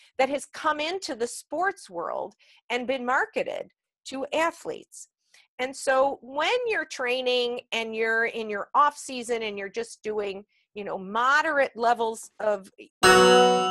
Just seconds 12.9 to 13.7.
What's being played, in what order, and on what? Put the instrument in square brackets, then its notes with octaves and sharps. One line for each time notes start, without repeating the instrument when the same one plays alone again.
[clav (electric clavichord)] F#3 [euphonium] B3 [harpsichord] F#4 [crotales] E6 F7